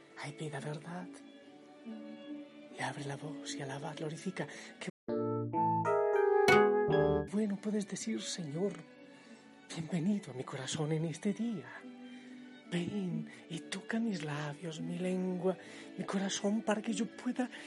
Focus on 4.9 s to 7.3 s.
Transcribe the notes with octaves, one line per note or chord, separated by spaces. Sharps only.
A#2 D4 A4
A2 E3 A5
G#4 A#4 D#5 E5
G4 A#4 G5
G#3 B3 F#4
D#2 D3 G3 G#6